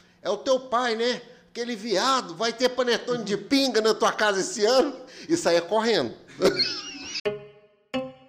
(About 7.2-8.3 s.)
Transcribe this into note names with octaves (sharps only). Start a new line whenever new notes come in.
G#3
C4